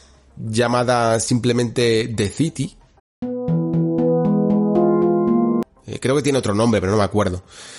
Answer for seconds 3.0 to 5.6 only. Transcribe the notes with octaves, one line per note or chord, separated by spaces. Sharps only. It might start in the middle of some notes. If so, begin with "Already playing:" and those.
B3
E3
E3
B3
G#3
G#3
F4
F4
A#3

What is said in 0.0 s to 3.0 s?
llamada simplemente The City,